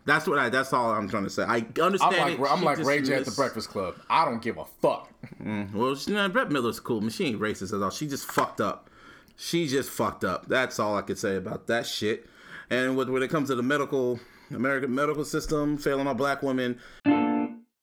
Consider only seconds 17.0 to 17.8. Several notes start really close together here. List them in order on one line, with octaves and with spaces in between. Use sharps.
D4 F4 A4 B3 A#3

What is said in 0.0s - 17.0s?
That's what I. That's all I'm trying to say. I understand. I'm like it. I'm like Ray J at the Breakfast Club. I don't give a fuck. Mm, well, she, nah, Brett Miller's cool, but she ain't racist at all. She just fucked up. She just fucked up. That's all I could say about that shit. And with, when it comes to the medical, American medical system failing on black women,